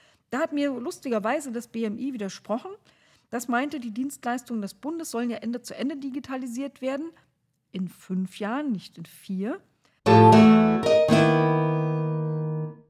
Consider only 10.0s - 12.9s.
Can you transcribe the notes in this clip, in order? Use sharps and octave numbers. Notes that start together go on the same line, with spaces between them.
A2 F3 G4 A4 A5
E2 E3 A3 F#4 E5
A#4 D#5
D#3 A#3 B3 E4